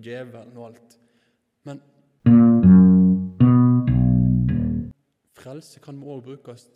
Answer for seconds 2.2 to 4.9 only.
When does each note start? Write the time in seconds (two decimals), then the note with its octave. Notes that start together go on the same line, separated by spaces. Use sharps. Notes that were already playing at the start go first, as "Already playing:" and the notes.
2.26 A#2
2.63 F#2
3.40 B2
3.87 B1
4.49 D#1